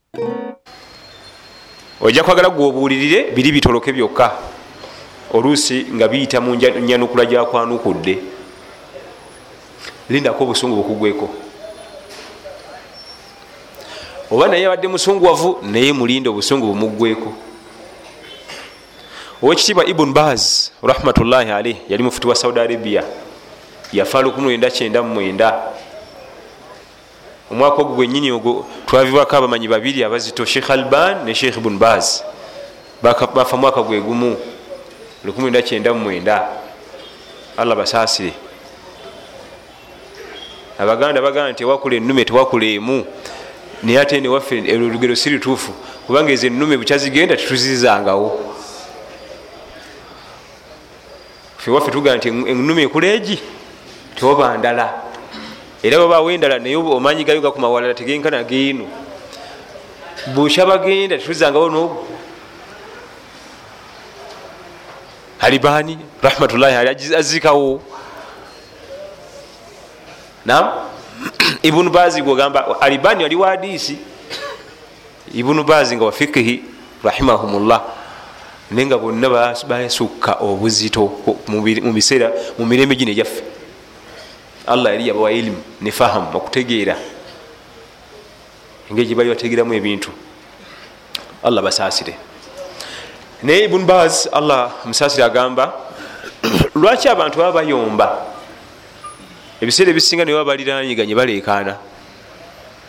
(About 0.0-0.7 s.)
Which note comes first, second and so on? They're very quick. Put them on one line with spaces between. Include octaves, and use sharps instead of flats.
E4 A#4 A3 B3 C#4